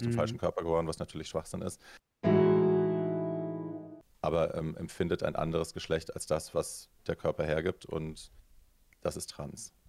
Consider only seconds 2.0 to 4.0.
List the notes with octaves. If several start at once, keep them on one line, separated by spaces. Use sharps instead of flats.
A2 E3 G#3 D#4 E4 F#4